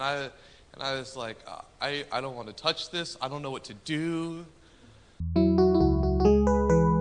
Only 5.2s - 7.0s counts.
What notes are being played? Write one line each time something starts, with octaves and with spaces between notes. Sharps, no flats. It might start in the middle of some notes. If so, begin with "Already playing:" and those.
Already playing: E2
F#3 E4
F#4
E4
C#2 F#4
F#4
F#4
G#3 G#4
B4
E3 B4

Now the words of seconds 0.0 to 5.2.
I, and I was like, I, I don't want to touch this. I don't know what to do.